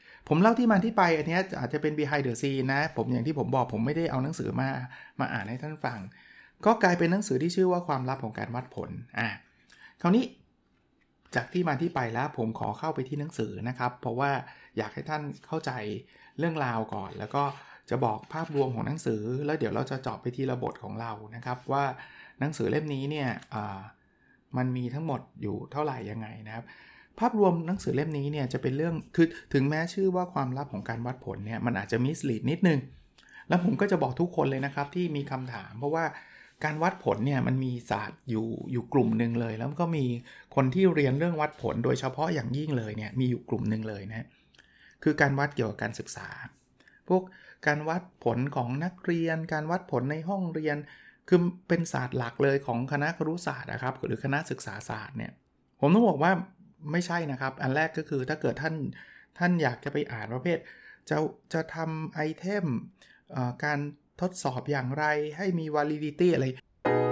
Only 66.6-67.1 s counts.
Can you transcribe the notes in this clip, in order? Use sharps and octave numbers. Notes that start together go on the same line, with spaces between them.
B2 B3 D#4 G#4 D#5